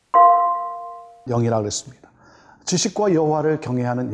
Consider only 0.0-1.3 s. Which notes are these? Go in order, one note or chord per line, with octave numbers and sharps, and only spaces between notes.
A#4 F5 C6